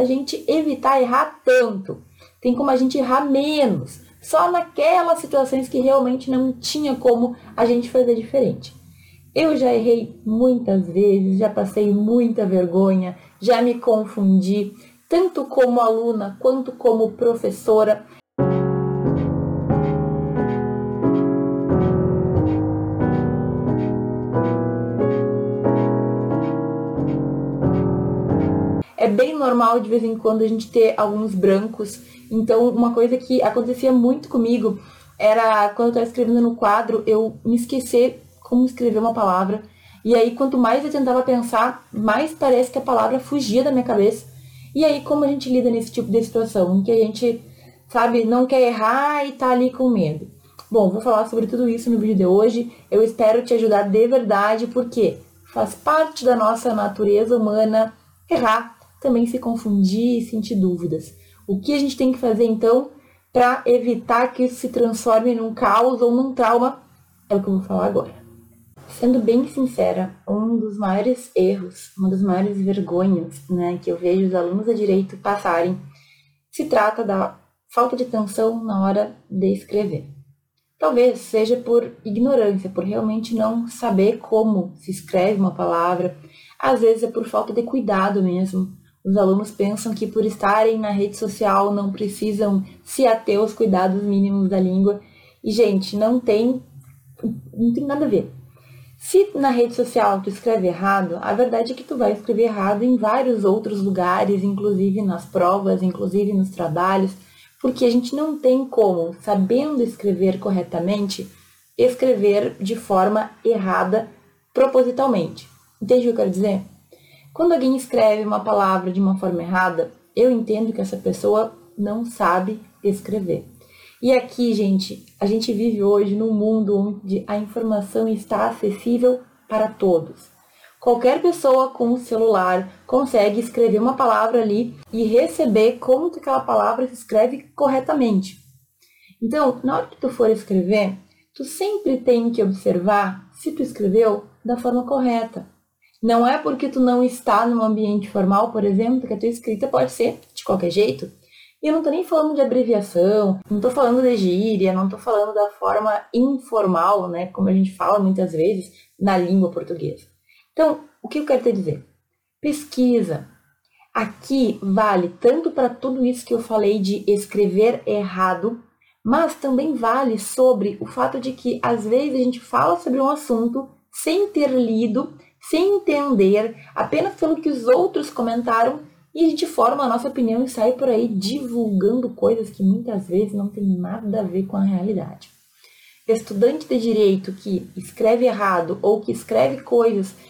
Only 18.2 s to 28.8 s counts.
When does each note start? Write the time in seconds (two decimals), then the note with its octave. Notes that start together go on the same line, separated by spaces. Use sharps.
18.38 C#2 C#3 F#3 C#4 G#4
19.04 F#1 E2 C#3
19.70 D#2 C#3 G#3 C#4
20.36 B2 G#3 B3
21.02 C#3 F#3 C#4 E4 G#4
21.69 F#1 E2 B2 F#3
22.34 G#1 G#2 D#3
23.00 E1 D#2 D#3 F#3 B3
23.66 B2 G#3 D#4
24.33 A#2 F#3 B3 E4 B4
24.98 B2 G#3 C#4 G#4 C#5
25.64 B2 G#3 C#4 E4 A#4
26.30 D#3 A#3 C#4 E4
26.95 F#1 F#2 D#3
27.62 E1 E2 C#3 F#3
28.28 G#1 F#2 D#3 G#3